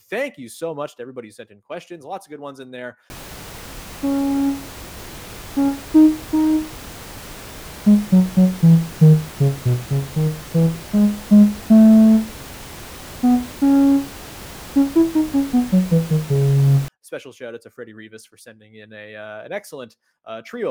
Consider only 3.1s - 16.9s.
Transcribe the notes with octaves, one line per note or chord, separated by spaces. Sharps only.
C#4
C#4
D#4
D#4
G#3
F#3
F#3
E3
D#3
C#3
B2
C#3
D#3
E3
G#3
G#3
A3
B3
C#4
C#4
E4
D#4
C#4
B3
F#3
E3
D#3
C#3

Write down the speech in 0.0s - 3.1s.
Thank you so much to everybody who sent in questions. Lots of good ones in there.